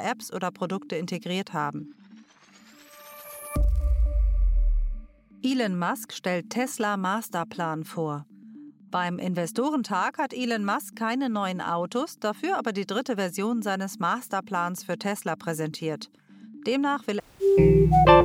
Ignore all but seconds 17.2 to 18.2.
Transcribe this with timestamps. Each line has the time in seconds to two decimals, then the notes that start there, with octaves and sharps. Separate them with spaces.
17.42 G4
17.58 B1 D#3 F3
17.91 F#5
18.07 F4 C5 D5 A5